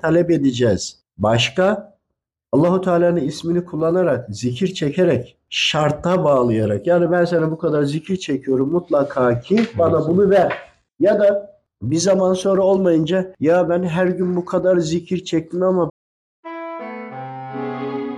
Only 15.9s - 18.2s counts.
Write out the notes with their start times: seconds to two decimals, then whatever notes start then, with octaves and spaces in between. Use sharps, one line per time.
16.44 E4
16.80 A3 B3
17.10 C3
17.51 B3 C#4 G#4